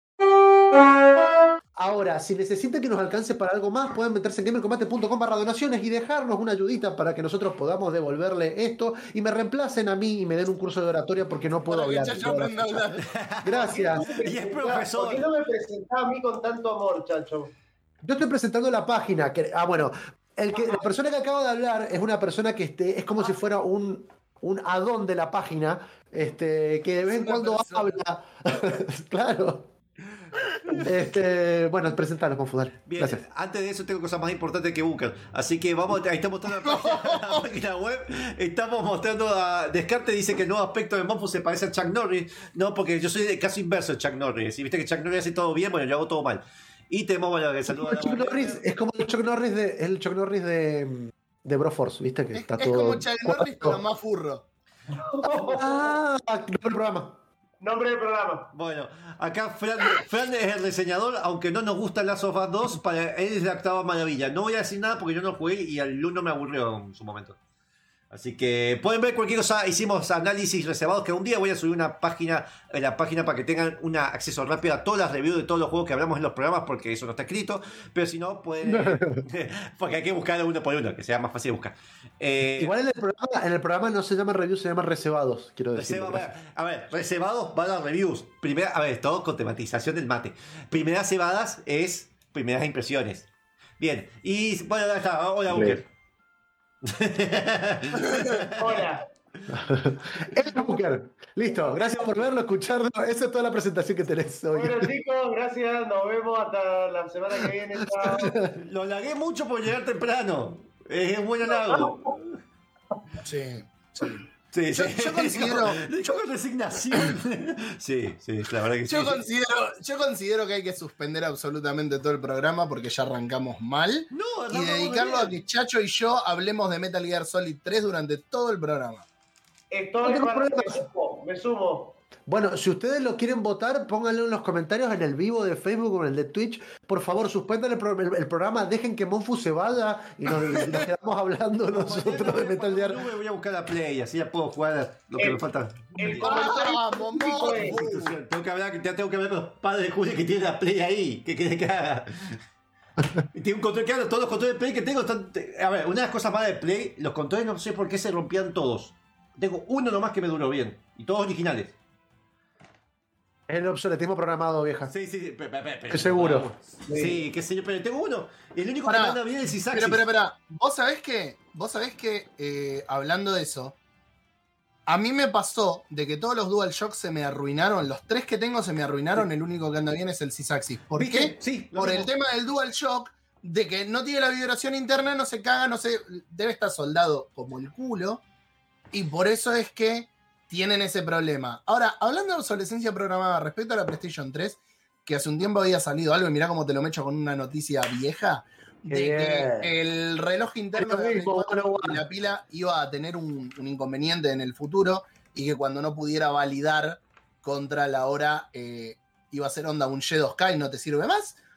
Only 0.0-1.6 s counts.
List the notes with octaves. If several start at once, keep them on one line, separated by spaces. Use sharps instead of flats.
G4
C#4
E4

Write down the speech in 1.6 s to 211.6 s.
Ahora, si necesitan que nos alcance para algo más, pueden meterse en gamercombate.com barra donaciones y dejarnos una ayudita para que nosotros podamos devolverle esto y me reemplacen a mí y me den un curso de oratoria porque no puedo hablar. Chacho hablar. Gracias. Y es ¿Por profesor. qué no me presentás a mí con tanto amor, chacho? Yo estoy presentando la página. Que, ah, bueno, el que, la persona que acaba de hablar es una persona que este, es como si fuera un, un adón de la página, este, que de vez en cuando persona. habla. claro. Este, bueno, presentalo, Confudar. Bien, Gracias. antes de eso tengo cosas más importantes que Booker. Así que vamos, ahí estamos mostrando la página, la página web. Estamos mostrando a Descarte dice que el nuevo aspecto de Monfu se parece a Chuck Norris. No, porque yo soy el caso inverso de Chuck Norris. Y viste que Chuck Norris hace todo bien, bueno, yo hago todo mal. Y tenemos, bueno, que saluda a la Chuck. Norris es como el Chuck Norris de, el Chuck Norris de, de Broforce, ¿viste? Que Es, está es todo. como Chuck Norris, pero más furro. Ah, no el programa. Nombre del programa. Bueno, acá Fran, Fran es el reseñador, aunque no nos gusta Last of Us 2, para él es la octava maravilla. No voy a decir nada porque yo no jugué y al uno me aburrió en su momento. Así que pueden ver cualquier cosa. Hicimos análisis reservados que un día voy a subir una página en la página para que tengan un acceso rápido a todas las reviews de todos los juegos que hablamos en los programas porque eso no está escrito. Pero si no, pueden. porque hay que buscar uno por uno, que sea más fácil de buscar. Eh, Igual en el programa, en el programa no se llama review, se llama reservados, quiero decir. Reserva- a, ver, a ver, reservados van a reviews. Primera, a ver, todo con tematización del mate. Primeras cebadas es primeras impresiones. Bien, y bueno, ya está. Hola, Bunker. Hola. El Bunker. Listo, gracias por verlo, escucharlo. Esa es toda la presentación que tenés hoy. Bueno, chicos, gracias. Nos vemos hasta la semana que viene. Chao. Lo lagué mucho por llegar temprano. Es un buen halago. Sí, sí. Sí, Yo- sí. yo considero- Yo con resignación. Sí, sí, la verdad que sí. Yo considero, yo considero que hay que suspender absolutamente todo el programa porque ya arrancamos mal. No, Y arrancamos dedicarlo bien. a que Chacho y yo hablemos de Metal Gear Solid 3 durante todo el programa. Estoy sumo, me sumo. Bueno, si ustedes lo quieren votar, pónganlo en los comentarios en el vivo de Facebook o en el de Twitch. Por favor, suspendan el, pro- el- el programa, dejen que Monfu se vaya y nos, y nos quedamos hablando nosotros de Metal Gear. No me voy a buscar la Play, así ya puedo jugar lo que El- me falta. el comentario ¡Vamos, público es- Monfu! Tengo que hablar, ya tengo que ver con los padres de Julio que tienen la Play ahí. ¿Qué quiere que haga? Y Tiene un control, claro, todos los controles de Play que tengo están. A ver, una de las cosas malas de Play, los controles no sé por qué se rompían todos. Tengo uno nomás que me duró bien. Y todos originales. Es el obsoletismo programado, vieja. Sí, sí, sí. Pero- Estoy seguro. Sí, qué sé yo, pero tengo uno. El único Pará, que anda bien es Isaacsis. Pero, pero, pero, vos sabés que, vos sabés que, eh, hablando de eso, a mí me pasó de que todos los DualShock se me arruinaron, los tres que tengo se me arruinaron, el único que anda bien es el Sysaxis. ¿Por ¿Viste? qué? Sí, Por mismo. el tema del DualShock, de que no tiene la vibración interna, no se caga, no se, debe estar soldado como el culo, y por eso es que tienen ese problema. Ahora, hablando de obsolescencia programada respecto a la PlayStation 3, que hace un tiempo había salido algo, y mirá cómo te lo mecho con una noticia vieja, de que el reloj interno de la mismo, Play 4 bueno, y la pila iba a tener un, un inconveniente en el futuro y que cuando no pudiera validar contra la hora eh, iba a ser onda un Shadow Sky, no te sirve más.